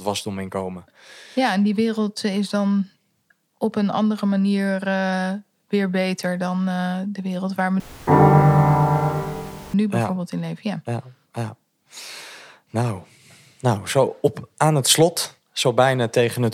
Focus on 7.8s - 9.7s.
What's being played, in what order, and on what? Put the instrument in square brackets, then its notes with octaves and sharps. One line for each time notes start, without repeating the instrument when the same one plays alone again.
[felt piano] F2 D3 D#3 G3